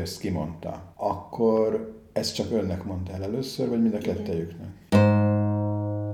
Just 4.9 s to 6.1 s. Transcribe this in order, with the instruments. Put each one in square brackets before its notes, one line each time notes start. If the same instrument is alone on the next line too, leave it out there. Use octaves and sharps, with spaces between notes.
[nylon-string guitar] G#2 C5